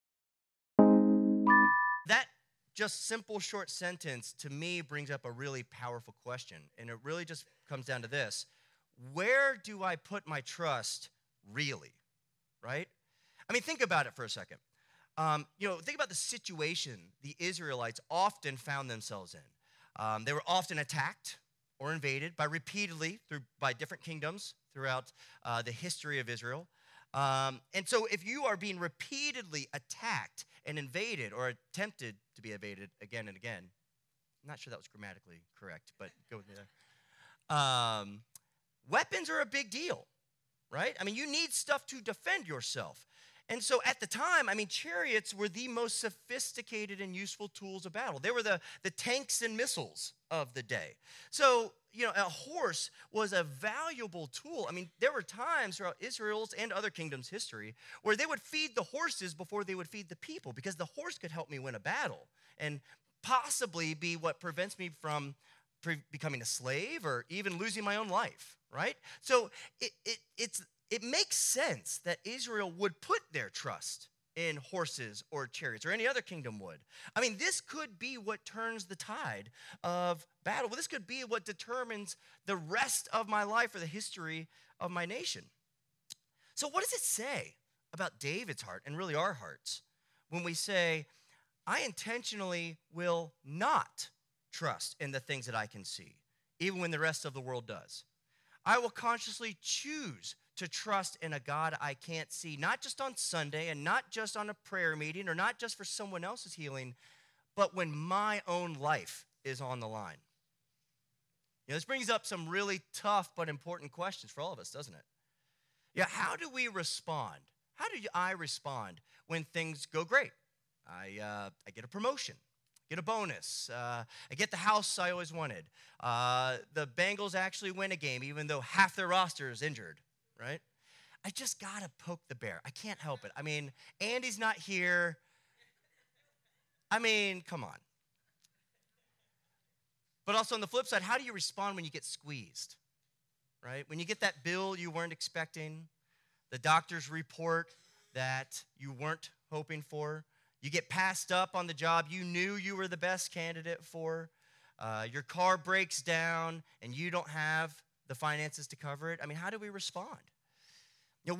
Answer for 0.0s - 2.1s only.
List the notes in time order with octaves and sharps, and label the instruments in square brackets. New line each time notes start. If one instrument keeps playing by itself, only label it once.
[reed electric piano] G#3 C4 D#4
[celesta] B5 D6 A6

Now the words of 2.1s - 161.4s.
that just simple short sentence to me brings up a really powerful question. And it really just comes down to this Where do I put my trust really? Right? I mean, think about it for a second. Um, you know, think about the situation the Israelites often found themselves in. Um, they were often attacked or invaded by repeatedly through by different kingdoms throughout uh, the history of Israel. Um, and so, if you are being repeatedly attacked and invaded or attempted to be invaded again and again, I'm not sure that was grammatically correct, but go with me there. Um, weapons are a big deal, right? I mean, you need stuff to defend yourself. And so at the time, I mean, chariots were the most sophisticated and useful tools of battle. They were the, the tanks and missiles of the day. So, you know, a horse was a valuable tool. I mean, there were times throughout Israel's and other kingdoms' history where they would feed the horses before they would feed the people because the horse could help me win a battle and possibly be what prevents me from becoming a slave or even losing my own life, right? So it, it, it's it makes sense that Israel would put their trust in horses or chariots or any other kingdom would. I mean, this could be what turns the tide of battle. Well, this could be what determines the rest of my life or the history of my nation. So, what does it say about David's heart and really our hearts when we say, I intentionally will not trust in the things that I can see, even when the rest of the world does? I will consciously choose to trust in a God I can't see, not just on Sunday and not just on a prayer meeting or not just for someone else's healing, but when my own life is on the line. You know, this brings up some really tough but important questions for all of us, doesn't it? Yeah, how do we respond? How do I respond when things go great? I, uh, I get a promotion, get a bonus, uh, I get the house I always wanted. Uh, the Bengals actually win a game, even though half their roster is injured right? I just got to poke the bear. I can't help it. I mean, Andy's not here. I mean, come on. But also on the flip side, how do you respond when you get squeezed? Right? When you get that bill you weren't expecting, the doctor's report that you weren't hoping for, you get passed up on the job you knew you were the best candidate for, uh, your car breaks down and you don't have the finances to cover it. I mean, how do we respond? You know,